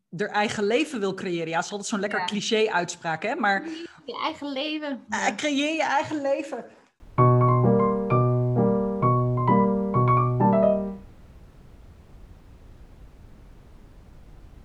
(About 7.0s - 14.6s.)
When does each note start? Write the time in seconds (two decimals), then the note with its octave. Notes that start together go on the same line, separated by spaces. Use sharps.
7.18 B2 C#6
7.41 C#6
7.48 C6
7.64 G3 A#3
7.79 C6
8.10 B2 D6
8.56 G3 A#3
9.02 B2 C#6
9.37 C6
9.47 G3 A#3 B5
9.94 B2 C#6
10.08 C#6
10.17 D6
10.40 G3 A#3 A5
10.53 E5
10.63 D#5